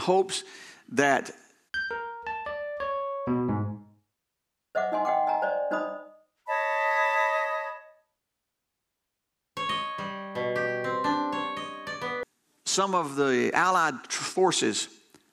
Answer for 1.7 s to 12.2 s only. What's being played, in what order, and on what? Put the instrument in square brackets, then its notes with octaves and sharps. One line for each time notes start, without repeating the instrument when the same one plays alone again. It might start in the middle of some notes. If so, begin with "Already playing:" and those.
[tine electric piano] G6
A#4
A5
D5
C#5
B2
G#2
[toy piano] C5 D#5 E5 F#5 D6
D#4 D#5 G#5 C6
D#5 F#5 G5 D6
D#5 G#5 A#5
C5 D5 D#5
D4 D#4 C5 D#5 B5 D#6
[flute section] C#5 D#5 A5 B5
[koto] C#5
D#5
G3
B2
G4
C4
D4
C#5
D#5
D5
B3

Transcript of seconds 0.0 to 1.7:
hopes that